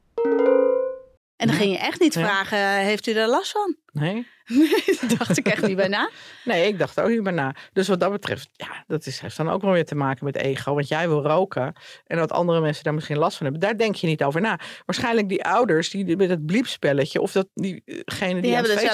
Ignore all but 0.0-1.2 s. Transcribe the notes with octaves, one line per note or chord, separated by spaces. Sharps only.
A#4
C#4
A4
B4
C5